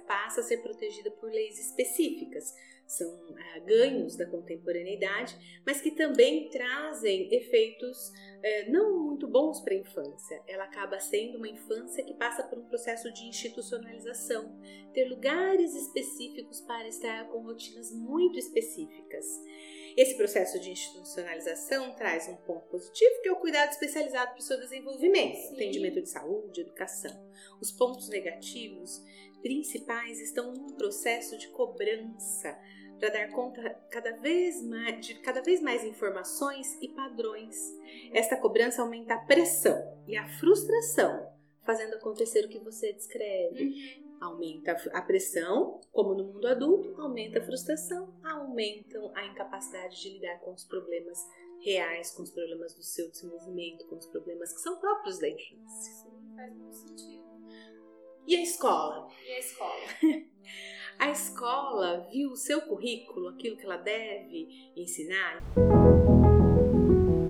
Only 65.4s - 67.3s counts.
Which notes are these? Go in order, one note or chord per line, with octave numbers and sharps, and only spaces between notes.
F#1 B4
E2 B2 G#3 G#4
B4
F#1
E2 B2 G#3
E1 G#4
E2 B2 F#3 G#4
E1 B4
E2 B2 F#3 G#4
F#1 F#4
E3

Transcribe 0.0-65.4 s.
passa a ser protegida por leis específicas, são uh, ganhos da contemporaneidade, mas que também trazem efeitos uh, não muito bons para a infância. Ela acaba sendo uma infância que passa por um processo de institucionalização, ter lugares específicos para estar com rotinas muito específicas. Esse processo de institucionalização traz um ponto positivo, que é o cuidado especializado para o seu desenvolvimento, Sim. atendimento de saúde, educação. Os pontos negativos principais estão num processo de cobrança para dar conta cada vez mais, de cada vez mais informações e padrões. Esta cobrança aumenta a pressão e a frustração, fazendo acontecer o que você descreve. Uhum. Aumenta a pressão, como no mundo adulto, aumenta a frustração, aumentam a incapacidade de lidar com os problemas reais, com os problemas do seu desenvolvimento, com os problemas que são próprios da infância. Sim, faz muito sentido. E a escola? E a escola? a escola viu o seu currículo, aquilo que ela deve ensinar, a